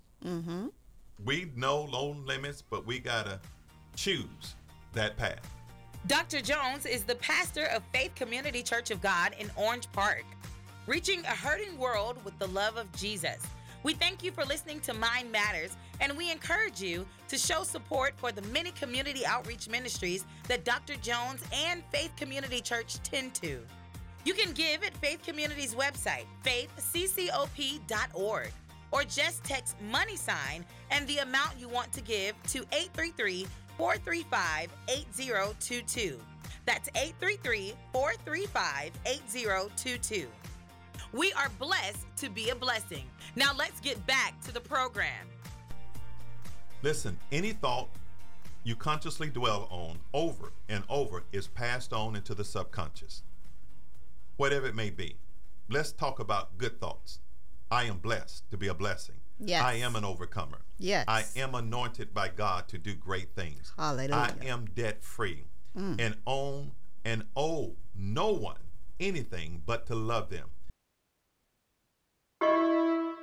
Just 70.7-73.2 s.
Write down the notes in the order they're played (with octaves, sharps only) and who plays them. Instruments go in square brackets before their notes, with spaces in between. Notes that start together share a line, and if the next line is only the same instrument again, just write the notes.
[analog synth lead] E4 [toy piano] G4 D#5 C#6